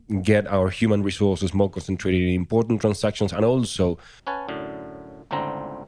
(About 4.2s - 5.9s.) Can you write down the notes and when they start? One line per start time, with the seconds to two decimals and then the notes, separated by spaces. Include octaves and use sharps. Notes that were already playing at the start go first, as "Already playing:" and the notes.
4.27 C#4 B4 C#5 F#5 G#5 A5
4.49 F#2 A2 D3
5.31 G1 C#2 A2 D3 C4 A#5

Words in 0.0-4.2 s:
get our human resources more concentrated in important transactions, and also